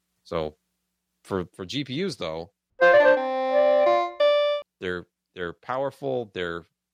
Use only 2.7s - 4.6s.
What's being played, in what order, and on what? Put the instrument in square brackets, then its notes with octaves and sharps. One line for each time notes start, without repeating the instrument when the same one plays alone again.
[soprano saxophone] F4 [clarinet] C5
[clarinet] D5
[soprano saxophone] D4 [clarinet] C5
[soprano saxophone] C4
[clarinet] D5
[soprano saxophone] F4
D5